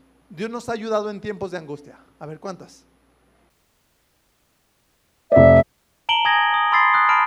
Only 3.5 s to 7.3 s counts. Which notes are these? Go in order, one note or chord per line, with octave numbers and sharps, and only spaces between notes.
F1 D5 E5
A5 A#5 D7 F#7 G7
G#5 D#6 G#6 A#6
D#6
B5 C6 D#6 E6 A6 C7
D#6 F6 F#6
A5 B5 F6 D7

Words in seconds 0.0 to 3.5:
Dios nos ha ayudado en tiempos de angustia? A ver, ¿cuántas?